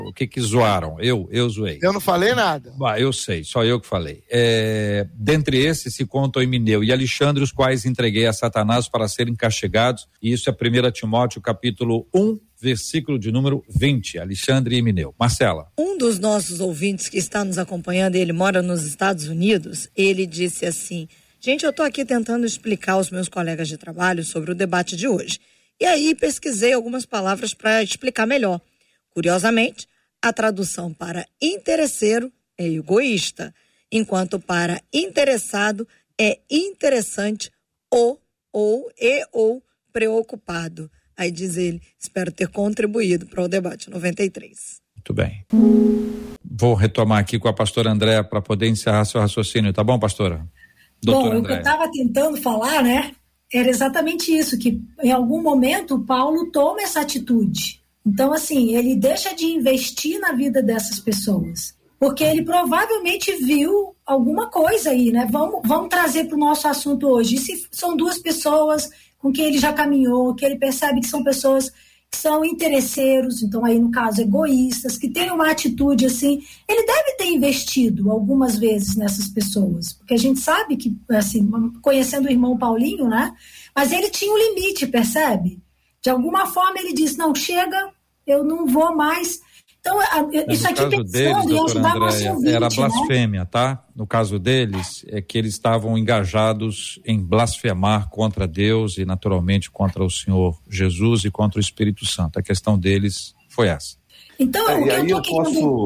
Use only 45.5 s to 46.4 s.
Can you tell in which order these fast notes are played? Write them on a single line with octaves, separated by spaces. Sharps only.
A3 B3 G#4